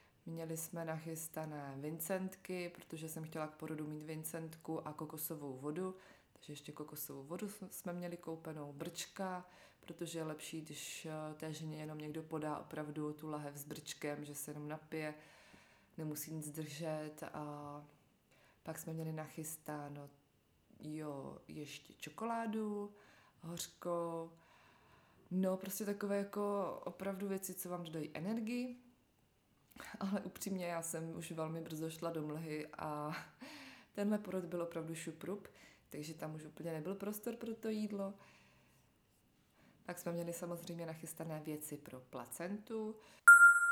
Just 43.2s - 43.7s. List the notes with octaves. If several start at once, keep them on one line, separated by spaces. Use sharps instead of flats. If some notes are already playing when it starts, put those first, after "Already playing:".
F6